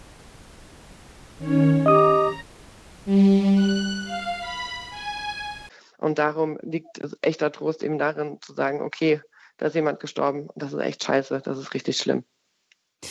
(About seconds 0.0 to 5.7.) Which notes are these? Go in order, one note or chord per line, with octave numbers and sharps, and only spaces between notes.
D#3 C#4 C#5
G4 D#5 A#5 D#6
G3
F#6
F5
B5
G#5